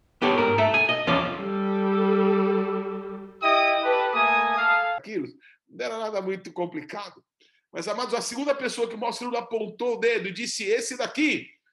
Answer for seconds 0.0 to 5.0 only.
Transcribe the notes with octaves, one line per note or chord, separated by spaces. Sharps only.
B3 G4 A4 C#5
G#2 A#4
A4 E5
G#5
D#5
E2 F3 C#4 F4 D5
G3 A4
E4 G4 D#5 G5 D#6
G4 A4 B4
A3 A#3 G#5 D#6
A4 F5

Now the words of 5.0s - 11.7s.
quilos, não era nada muito complicado. Mas, amados, a segunda pessoa que o Maurício apontou o dedo e disse: Esse daqui